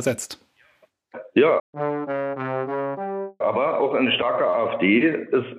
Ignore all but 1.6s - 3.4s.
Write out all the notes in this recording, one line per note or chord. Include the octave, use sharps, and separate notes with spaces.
D3
C#3
C3
C#3
G3